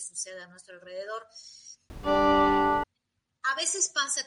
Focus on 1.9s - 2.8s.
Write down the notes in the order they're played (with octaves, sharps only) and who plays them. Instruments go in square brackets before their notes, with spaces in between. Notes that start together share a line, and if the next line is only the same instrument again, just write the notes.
[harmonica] D3 G3 [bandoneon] D4 [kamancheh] D5